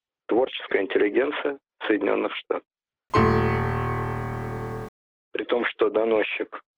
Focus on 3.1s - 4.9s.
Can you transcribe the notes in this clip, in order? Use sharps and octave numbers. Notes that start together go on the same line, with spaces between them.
D#1 A3 C6